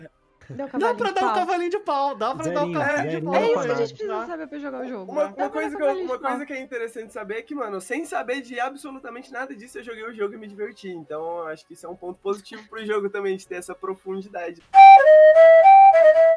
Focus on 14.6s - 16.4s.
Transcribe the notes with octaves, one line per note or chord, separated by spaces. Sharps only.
G5
C#5
D#5
E5
G5
E5
D#5
E5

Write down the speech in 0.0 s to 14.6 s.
Dá pra dar um cavalinho de pau, dá pra dar um cavalinho de pau. É isso que a gente precisa tá? saber pra jogar o jogo. Uma, uma coisa que eu- uma coisa que é interessante saber é que, mano, sem saber de absolutamente nada disso, eu joguei o jogo e me diverti. Então, acho que isso é um ponto positivo pro jogo também, de ter essa profundidade,